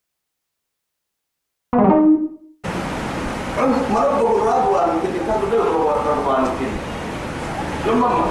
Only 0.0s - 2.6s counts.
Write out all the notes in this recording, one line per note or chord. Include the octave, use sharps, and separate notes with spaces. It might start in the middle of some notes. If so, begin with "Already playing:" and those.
B3
G#3
G3
D#4